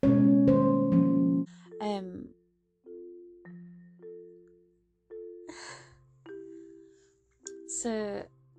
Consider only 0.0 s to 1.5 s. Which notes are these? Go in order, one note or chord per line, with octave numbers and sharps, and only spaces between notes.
B2 G#3 C#4 C#5
D#3 G3 A#3 C#4 C5
F3 A#3 C#4